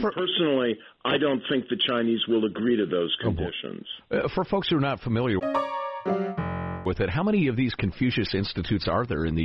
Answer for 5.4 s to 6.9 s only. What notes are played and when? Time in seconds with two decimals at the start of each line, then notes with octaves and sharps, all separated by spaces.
5.41 C#4 D#5
5.54 C#5 D5 A#5 C#6 D6
6.06 F#3 G3 F5
6.38 F1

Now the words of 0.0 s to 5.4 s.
for, personally, I don't think the Chinese will agree to those conditions. Uh, for folks who are not familiar